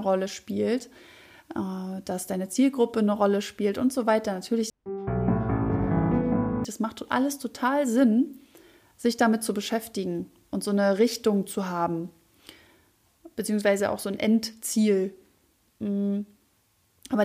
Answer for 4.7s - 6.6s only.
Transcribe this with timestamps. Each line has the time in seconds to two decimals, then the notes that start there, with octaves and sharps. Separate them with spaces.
4.86 G3
5.07 B1
5.28 A2
5.49 A1
5.69 G1
5.91 E3
6.11 B3
6.32 A2